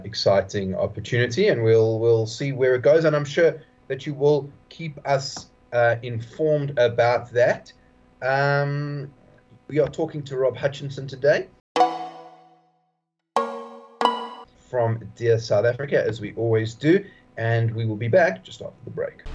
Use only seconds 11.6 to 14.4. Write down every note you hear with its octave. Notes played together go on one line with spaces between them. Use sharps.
E3 F#5
A#3 C#5
A#3 B5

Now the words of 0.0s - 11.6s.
exciting opportunity, and we'll we'll see where it goes. And I'm sure that you will keep us uh, informed about that. Um, we are talking to Rob Hutchinson today